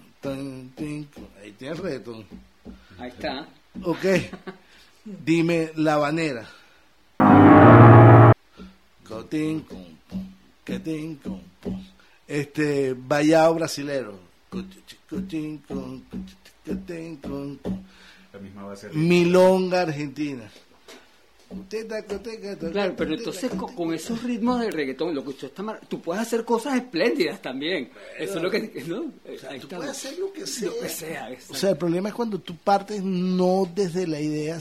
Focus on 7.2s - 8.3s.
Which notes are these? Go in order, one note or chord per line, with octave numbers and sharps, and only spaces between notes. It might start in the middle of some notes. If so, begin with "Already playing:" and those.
Already playing: G#1 G#2
G2
A1 A2
A#1 A#2
C#3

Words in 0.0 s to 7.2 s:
tan tin. Ahí tiene reto. Ahí está. Ok. Dime la habanera.